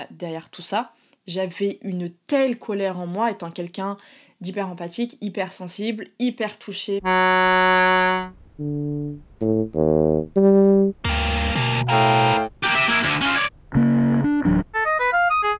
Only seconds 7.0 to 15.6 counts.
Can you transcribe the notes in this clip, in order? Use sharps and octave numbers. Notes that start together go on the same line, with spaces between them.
F#3
D3
A2
D#2
G3
D2 G2 A#3
D2 B2 A#3
A2 E4 A#4 F5 G5
A#3 G4
G4 E5
A#3 E4
D2 D3
C#4 F4
C#5 D5
C#3 A#3
D4
D1 E3 F#3 D4
A4
D#5
B4
F5
D#6
G#4